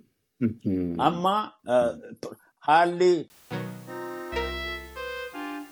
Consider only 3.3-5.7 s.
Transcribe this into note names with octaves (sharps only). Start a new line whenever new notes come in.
B2 D#3 F#3
C4 D#4 F4 A#5
C2 A#4 E5
A4
B4 C5 D#6
D4 F4 G4 G#5 A5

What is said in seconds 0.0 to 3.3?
Mm. Amma haalli